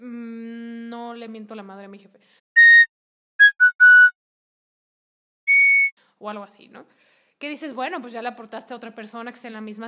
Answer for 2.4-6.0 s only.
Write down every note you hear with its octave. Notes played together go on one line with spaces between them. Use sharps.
A#6
G#6
F#6
F#6
C#7